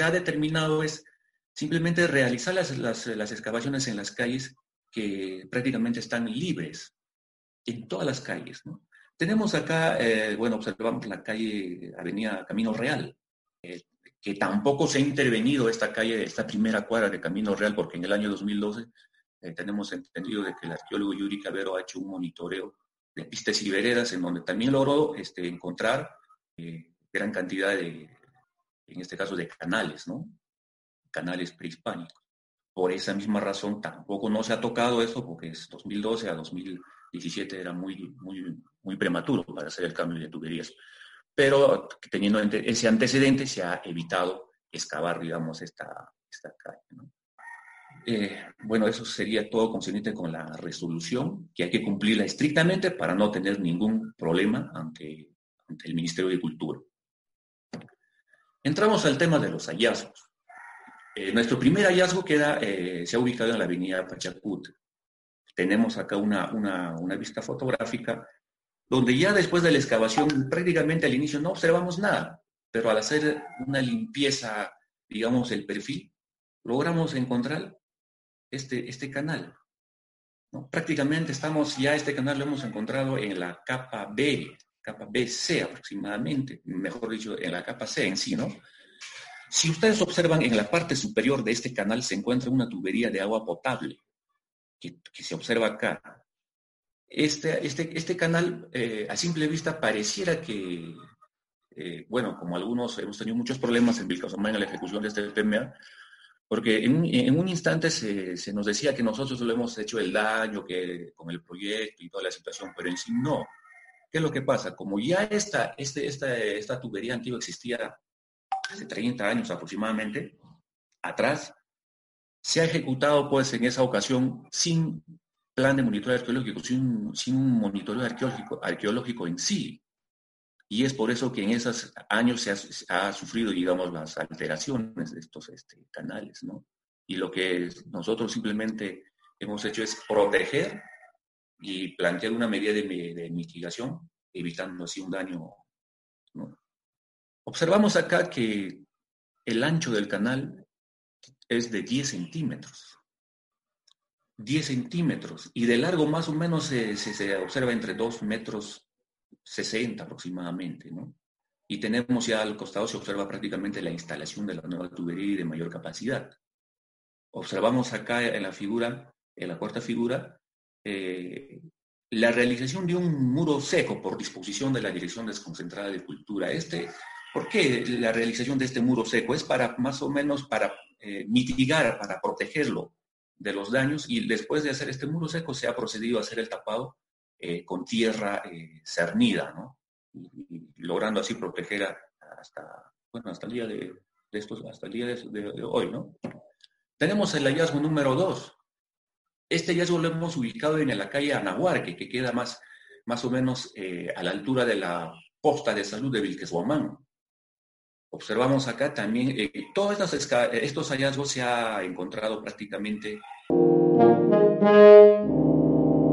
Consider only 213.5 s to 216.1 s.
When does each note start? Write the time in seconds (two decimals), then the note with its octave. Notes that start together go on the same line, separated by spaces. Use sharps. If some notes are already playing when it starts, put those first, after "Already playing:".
Already playing: F2 D#3
213.95 A#2 A#3
214.27 G#3
214.60 G#3
215.24 D2 C3 D#3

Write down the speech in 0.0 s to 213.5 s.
ha determinado es simplemente realizar las, excavaciones en las calles que prácticamente están libres en todas las calles. Tenemos acá, eh, bueno, observamos la calle Avenida Camino Real, eh, que tampoco se ha intervenido esta calle, esta primera cuadra de Camino Real, porque en el año 2012 eh, tenemos entendido de que el arqueólogo Yuri Cabero ha hecho un monitoreo de pistas y veredas en donde también logró este, encontrar gran cantidad de, en este caso, de canales, ¿no? Canales prehispánicos. Por esa misma razón tampoco no se ha tocado eso porque es 2012 a 2017 era muy, muy, muy prematuro para hacer el cambio de tuberías. Pero teniendo ese antecedente se ha evitado excavar, digamos, esta, esta calle. Eh, bueno, eso sería todo concerniente con la resolución, que hay que cumplirla estrictamente para no tener ningún problema ante, ante el Ministerio de Cultura. Entramos al tema de los hallazgos. Eh, nuestro primer hallazgo queda, eh, se ha ubicado en la avenida Pachacut. Tenemos acá una, vista fotográfica donde ya después de la excavación, prácticamente al inicio no observamos nada, pero al hacer una limpieza, digamos, el perfil, logramos encontrar este, este canal. Prácticamente estamos, ya este canal lo hemos encontrado en la capa B, capa BC aproximadamente, mejor dicho, en la capa C en sí, ¿no? Si ustedes observan, en la parte superior de este canal se encuentra una tubería de agua potable, que, se observa acá. Este, este, este canal, eh, a simple vista, pareciera que, eh, bueno, como algunos hemos tenido muchos problemas en Vilcasomán en la ejecución de este PMA, porque en, un instante se, se, nos decía que nosotros lo hemos hecho el daño que, con el proyecto y toda la situación, pero en sí no. ¿Qué es lo que pasa? Como ya esta, este, esta, esta tubería antigua existía hace 30 años aproximadamente, atrás, se ha ejecutado pues en esa ocasión sin plan de monitoreo arqueológico, sin, sin un monitoreo arqueológico, arqueológico en sí. Y es por eso que en esos años se ha, sufrido, digamos, las alteraciones de estos este, canales, ¿no? Y lo que nosotros simplemente hemos hecho es proteger y plantear una medida de, mitigación, evitando así un daño. Observamos acá que el ancho del canal es de 10 centímetros. 10 centímetros. Y de largo más o menos se, observa entre 2 metros 60 aproximadamente, ¿no? Y tenemos ya al costado se observa prácticamente la instalación de la nueva tubería de mayor capacidad. Observamos acá en la figura, en la cuarta figura, eh, la realización de un muro seco por disposición de la Dirección Desconcentrada de Cultura. Este ¿Por qué la realización de este muro seco? Es para más o menos para eh, mitigar, para protegerlo de los daños y después de hacer este muro seco se ha procedido a hacer el tapado eh, con tierra eh, cernida, ¿no? Y, logrando así proteger hasta, bueno, hasta el día de, estos, hasta el día de, hoy, ¿no? Tenemos el hallazgo número dos. Este hallazgo lo hemos ubicado en la calle Anahuarque, que queda más, más o menos a la altura de la posta de salud de Vilqueshuamán. Observamos acá también, eh, todos estos, hallazgos se ha encontrado prácticamente